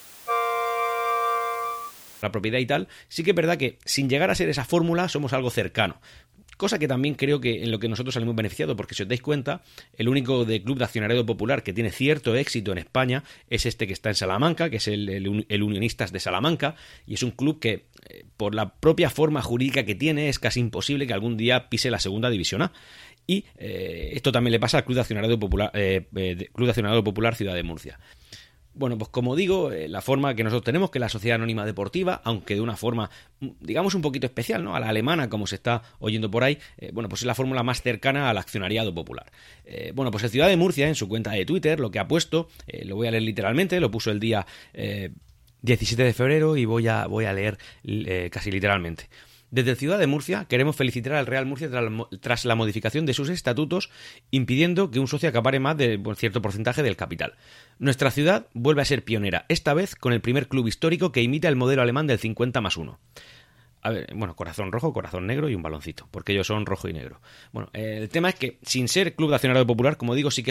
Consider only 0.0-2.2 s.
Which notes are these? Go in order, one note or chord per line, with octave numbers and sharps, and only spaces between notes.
A#4 C5 F5 C6 D6